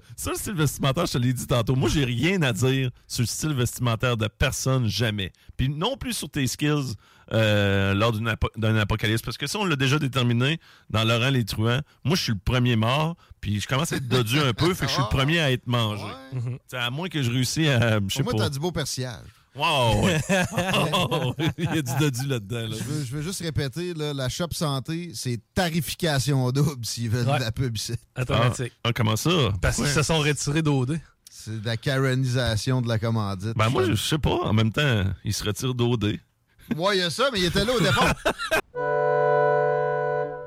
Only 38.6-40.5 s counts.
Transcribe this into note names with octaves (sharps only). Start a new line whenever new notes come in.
D3 B4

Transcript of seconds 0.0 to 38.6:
ça, le style vestimentaire, je te l'ai dit tantôt. Moi, j'ai rien à dire sur le style vestimentaire de personne, jamais. Puis non plus sur tes skills euh, lors d'un apocalypse. Parce que ça, on l'a déjà déterminé dans Laurent les Truands. Moi, je suis le premier mort, puis je commence à être dodu un peu, fait que je suis le premier à être mangé. C'est À moins que je réussisse à. Je sais moi, t'as du beau persillage. Wow! Il y a du dodu là-dedans. là. Je veux, je veux juste répéter, là, la shop santé, c'est tarification double s'ils veulent Ouais. de la pub ici. Automatique. Ah, comment ça? Parce qu'ils Ouais. se sont retirés d'OD. C'est de la Karenisation de la commandite. Ben, moi, je sais pas. En même temps, il se retire d'OD. Ouais, il y a ça, mais il était là au départ.